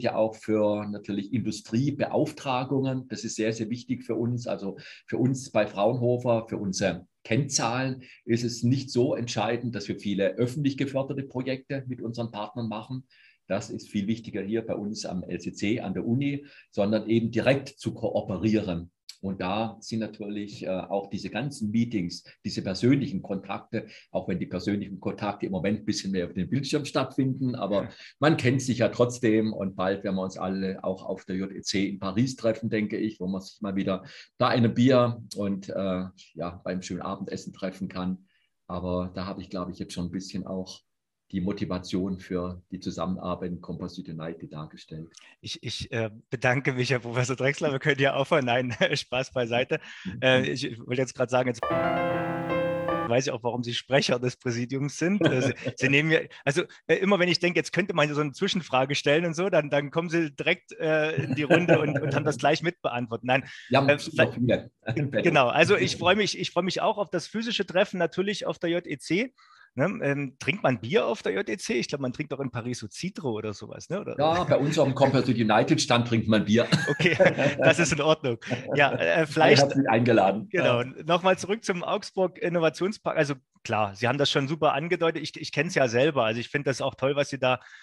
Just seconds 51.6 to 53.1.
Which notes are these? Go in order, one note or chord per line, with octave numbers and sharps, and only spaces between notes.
D5
F2 C3 E3 E5
F5
C5
F2 C3 E3
G2 E3 C5
E3 D5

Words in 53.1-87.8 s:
weiß ich auch, warum Sie Sprecher des Präsidiums sind. Äh, Sie, Sie, nehmen mir, also äh, immer wenn ich denke, jetzt könnte man so eine Zwischenfrage stellen und so, dann, dann kommen Sie direkt äh, in die Runde und, und, haben das gleich mitbeantwortet. Nein, ja, äh, genau. Also ich freue mich, ich freue mich auch auf das physische Treffen, natürlich auf der JEC. Ne? Ähm, trinkt man Bier auf der JEC? Ich glaube, man trinkt auch in Paris so Citro oder sowas. Ne? Oder? Ja, bei uns auf dem Composite United Stand trinkt man Bier. Okay, das ist in Ordnung. Ja, äh, vielleicht. Ich eingeladen. Genau. Ja. Nochmal zurück zum Augsburg Innovationspark. Also klar, Sie haben das schon super angedeutet. Ich, ich kenne es ja selber. Also ich finde das auch toll, was Sie da